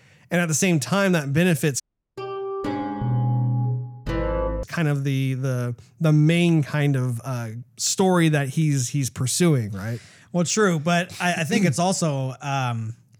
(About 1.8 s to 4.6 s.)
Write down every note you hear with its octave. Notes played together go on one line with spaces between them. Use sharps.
G4
G#2 C#4 D4
B2
G#1 F2 E3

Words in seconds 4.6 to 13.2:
kind of the the the main kind of uh, story that he's he's pursuing, right? Well, true, but I, I think it's also um,